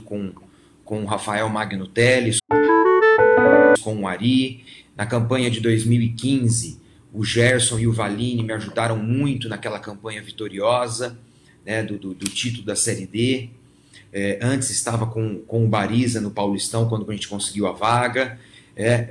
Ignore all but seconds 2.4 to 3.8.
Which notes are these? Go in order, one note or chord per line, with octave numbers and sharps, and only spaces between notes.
D4 A4
E4
F#4
A4
A4 B4
B3
C#4
D4